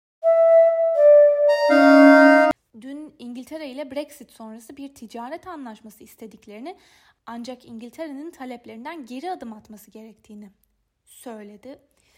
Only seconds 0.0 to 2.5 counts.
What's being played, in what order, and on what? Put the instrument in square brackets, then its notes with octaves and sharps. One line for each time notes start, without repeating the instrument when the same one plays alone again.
[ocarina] E5
D5
[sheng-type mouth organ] A#5
[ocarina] C#4 [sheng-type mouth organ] D#4 F5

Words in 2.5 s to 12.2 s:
dün İngiltere ile Brexit sonrası bir ticaret anlaşması istediklerini ancak İngiltere'nin taleplerinden geri adım atması gerektiğini söyledi.